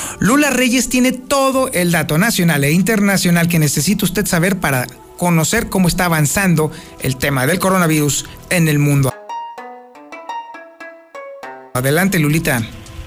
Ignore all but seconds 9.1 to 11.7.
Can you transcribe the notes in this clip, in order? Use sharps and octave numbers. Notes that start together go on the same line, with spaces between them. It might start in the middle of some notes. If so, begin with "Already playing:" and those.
G#3
A#5
B3
D3
E4
A#5
E4
E4
C#5
C3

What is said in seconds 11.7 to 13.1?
Adelante, Lulita.